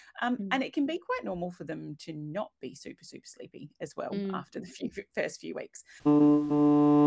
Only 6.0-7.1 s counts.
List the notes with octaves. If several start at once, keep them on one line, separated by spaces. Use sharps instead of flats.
D3
D3
D3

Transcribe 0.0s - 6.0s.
Um, Mm. and it can be quite normal for them to not be super, super sleepy as well Mm. after the few, first few weeks.